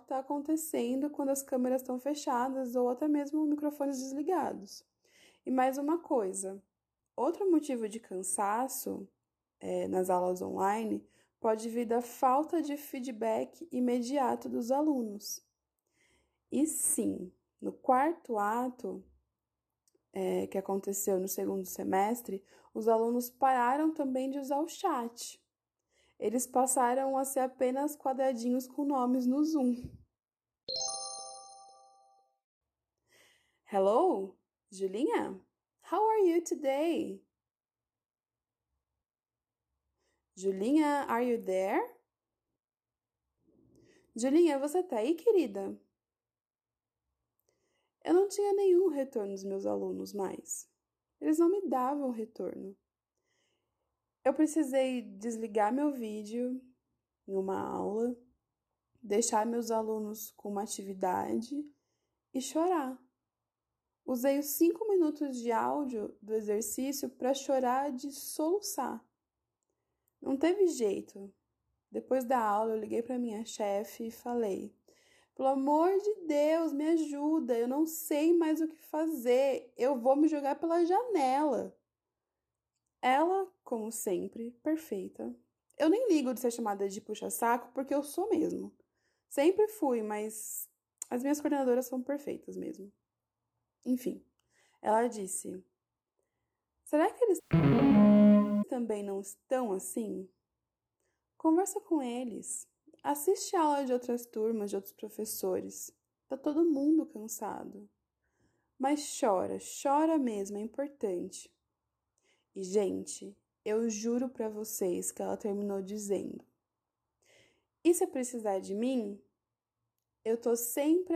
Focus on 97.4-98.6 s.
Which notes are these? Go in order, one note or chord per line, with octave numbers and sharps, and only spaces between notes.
E3
C#3
A#3
C#4
G#3